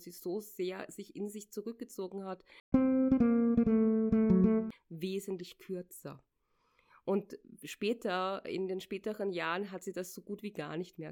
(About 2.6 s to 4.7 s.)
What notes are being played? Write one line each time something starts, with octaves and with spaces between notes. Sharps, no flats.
C4
C4
A#3
A#3
A3
A3
F#3
A3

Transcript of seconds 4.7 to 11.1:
wesentlich kürzer. Und später, in den späteren Jahren, hat sie das so gut wie gar nicht mehr